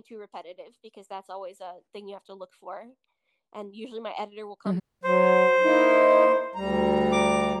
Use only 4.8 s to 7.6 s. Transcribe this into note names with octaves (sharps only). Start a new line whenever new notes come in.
F#3 C5
A#3 D#4 E4
D2 G3 A#5
D6